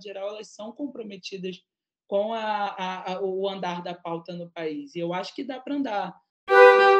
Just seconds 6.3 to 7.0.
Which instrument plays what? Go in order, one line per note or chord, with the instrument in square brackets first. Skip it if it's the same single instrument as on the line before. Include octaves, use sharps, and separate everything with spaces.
[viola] G4 [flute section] B4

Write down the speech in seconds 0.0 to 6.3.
geral, elas são comprometidas com a, a, a, o andar da pauta no país. E eu acho que dá para andar.